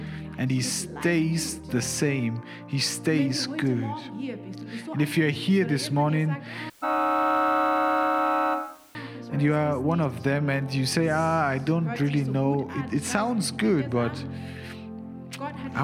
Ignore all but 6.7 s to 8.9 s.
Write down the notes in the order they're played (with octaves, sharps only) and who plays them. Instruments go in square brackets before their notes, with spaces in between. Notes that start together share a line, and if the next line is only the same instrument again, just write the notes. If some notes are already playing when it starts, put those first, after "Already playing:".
[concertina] C#4 D#4 F#5 E6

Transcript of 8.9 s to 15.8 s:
and you are one of them and you say, ah, I don't really know, it, it sounds good, but I